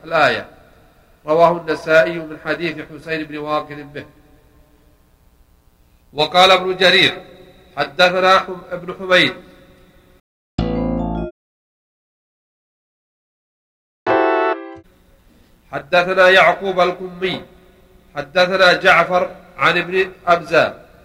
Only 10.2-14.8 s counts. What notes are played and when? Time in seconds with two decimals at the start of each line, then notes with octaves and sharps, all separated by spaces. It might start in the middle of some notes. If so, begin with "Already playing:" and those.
10.58 A1 B3 C#4 B4
10.73 B3 C5 B5
10.98 F5 A5
11.15 F4 D#5
14.07 E4 F#4 G4 A4 C5 E5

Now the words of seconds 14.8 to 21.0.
حدثنا يعقوب الكمي. حدثنا جعفر عن ابن أبزة.